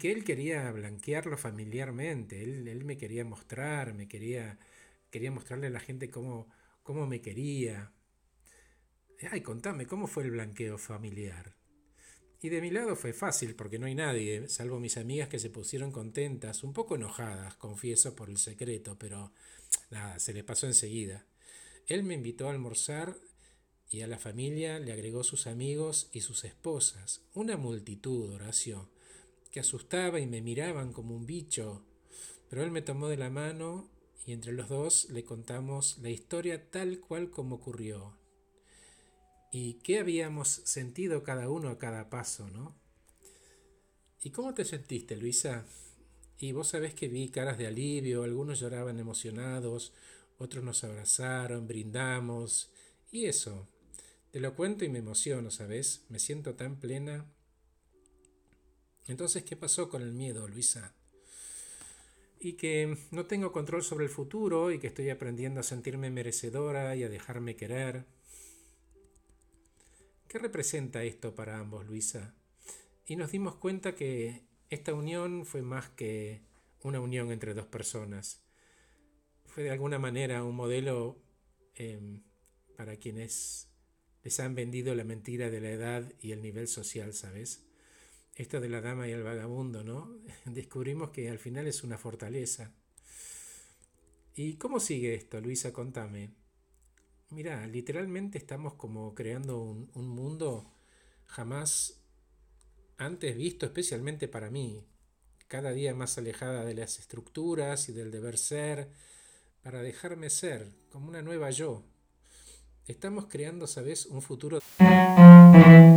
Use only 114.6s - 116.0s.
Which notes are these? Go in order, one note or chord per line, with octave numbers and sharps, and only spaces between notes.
F#3
F3
E3